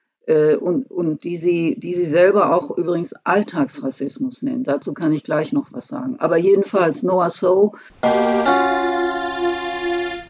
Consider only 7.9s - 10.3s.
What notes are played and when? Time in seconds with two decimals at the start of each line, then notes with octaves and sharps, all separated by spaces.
8.03 B2 A#3 G4
8.46 C#4 F4 F#4 A6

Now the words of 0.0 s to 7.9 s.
äh, und, und die, sie, die sie selber auch übrigens Alltagsrassismus nennt. Dazu kann ich gleich noch was sagen. Aber jedenfalls, Noah So